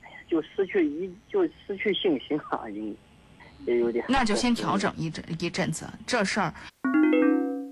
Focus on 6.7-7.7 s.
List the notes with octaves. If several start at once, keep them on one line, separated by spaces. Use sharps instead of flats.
C4
D#4
F4
B4
C#4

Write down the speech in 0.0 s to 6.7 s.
就失去一就失去信心了，也也有点。那就先调整一阵一阵子，这事儿